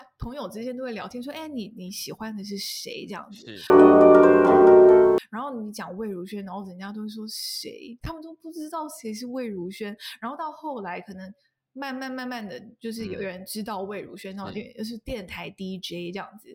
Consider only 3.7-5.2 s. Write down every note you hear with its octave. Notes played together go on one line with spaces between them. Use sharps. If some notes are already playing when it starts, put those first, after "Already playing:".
Already playing: G2 F#3 A3 D4
D#5
D5
A#4
C5
F#2 D#3 A3 A#4
A#4
A4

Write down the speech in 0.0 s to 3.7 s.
朋友之间都会聊天，说：“哎，你你喜欢的是谁？”这样子。